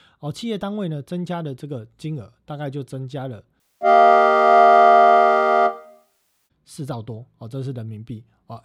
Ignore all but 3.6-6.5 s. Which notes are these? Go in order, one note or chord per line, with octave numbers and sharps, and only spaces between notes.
A#3 G4 D#5 F5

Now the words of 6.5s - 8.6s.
四兆多哦，这是人民币哦。